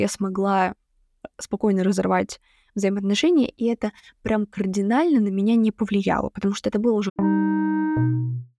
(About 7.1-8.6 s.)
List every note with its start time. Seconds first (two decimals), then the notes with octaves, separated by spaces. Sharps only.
7.19 G3 D#4
7.97 B2